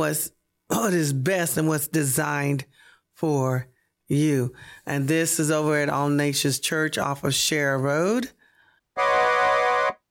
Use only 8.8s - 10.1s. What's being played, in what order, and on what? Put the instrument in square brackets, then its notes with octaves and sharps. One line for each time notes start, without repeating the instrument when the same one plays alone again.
[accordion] B4 C#5 D#5 F#5 C6 D6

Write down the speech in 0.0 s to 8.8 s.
what's what is best and what's designed for you. And this is over at All Nations Church off of Sharer Road